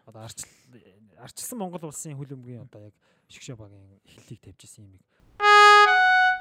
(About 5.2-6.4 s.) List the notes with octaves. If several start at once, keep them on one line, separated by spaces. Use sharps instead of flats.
G#4
F#5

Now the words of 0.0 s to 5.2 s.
одоо арчил арчилсан Монгол улсын хөлбөмбөгийн одоо яг шгшээ багийн эхлэлийг тавьжсэн юм